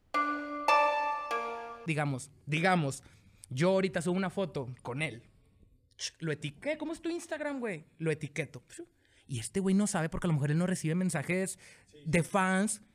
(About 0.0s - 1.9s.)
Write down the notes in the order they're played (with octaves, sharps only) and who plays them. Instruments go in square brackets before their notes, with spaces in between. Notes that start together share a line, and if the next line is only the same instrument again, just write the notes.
[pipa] D4
D5 A5
A#3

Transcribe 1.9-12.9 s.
digamos, digamos, yo ahorita subo una foto con él, lo etiqueté, ¿cómo es tu Instagram, güey? Lo etiqueto. Y este güey no sabe porque a lo mejor él no recibe mensajes de fans.